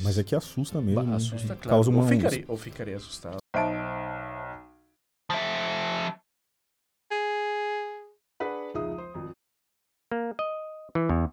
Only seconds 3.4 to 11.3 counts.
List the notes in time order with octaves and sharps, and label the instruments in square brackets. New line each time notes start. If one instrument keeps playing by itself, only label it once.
[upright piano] B1 D#4 D7 [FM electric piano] C5 E5 A5
[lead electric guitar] F3 E5
[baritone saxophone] G#4
[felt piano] D4 G#4 B4 F#5
F1 C#2 G#3 D#4 E5 D#6
C5
G#1 F2
[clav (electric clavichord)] A#3
D#5
E3
E2